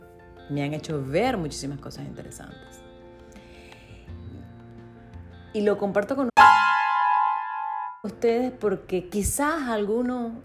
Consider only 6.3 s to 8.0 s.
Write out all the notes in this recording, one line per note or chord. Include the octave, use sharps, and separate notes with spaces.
G#5 A5 B5 C6 F6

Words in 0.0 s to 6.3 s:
me han hecho ver muchísimas cosas interesantes. Y lo comparto con